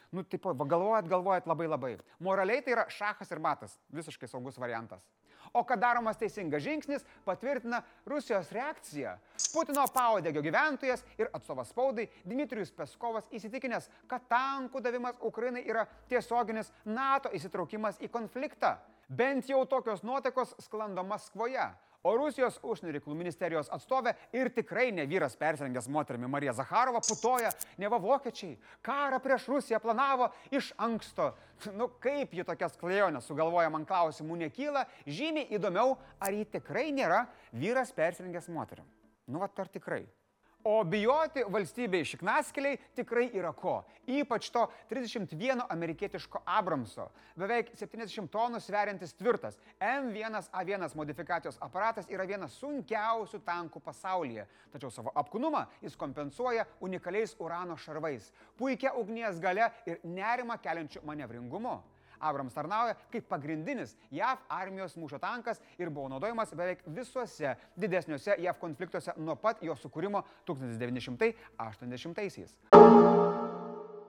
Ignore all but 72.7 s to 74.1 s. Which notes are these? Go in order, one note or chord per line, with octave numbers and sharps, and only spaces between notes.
F3 A#3 G#4 A4 D5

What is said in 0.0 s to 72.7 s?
Nu, tipo, galvojat, galvojat labai labai. Moraliai tai yra šachas ir matas. Visiškai saugus variantas. O kad daromas teisingas žingsnis, patvirtina Rusijos reakcija. Putino paudegio gyventojas ir atstovas spaudai Dmitrijus Peskovas įsitikinęs, kad tankų davimas Ukrainai yra tiesioginis NATO įsitraukimas į konfliktą. Bent jau tokios nuotekos sklando Maskvoje. O Rusijos užsienio reikalų ministerijos atstovė ir tikrai ne vyras persirengęs moterimi Marija Zakharova putoja, ne va vokiečiai, karą prieš Rusiją planavo iš anksto. Nu kaip ji tokias klajonės sugalvoja, man klausimų nekyla, žymiai įdomiau, ar ji tikrai nėra vyras persirengęs moterim. Nu va, ar tikrai? O bijoti valstybei šiknaskeliai tikrai yra ko. Ypač to 31 amerikietiško Abramso, beveik 70 tonų sveriantis tvirtas M1A1 modifikacijos aparatas yra vienas sunkiausių tankų pasaulyje. Tačiau savo apkūnumą jis kompensuoja unikaliais urano šarvais, puikia ugnies gale ir nerima keliančiu manevringumu. Abrams tarnauja kaip pagrindinis JAV armijos mūšio tankas ir buvo naudojamas beveik visuose didesniuose JAV konfliktuose nuo pat jo sukūrimo 1980-aisiais.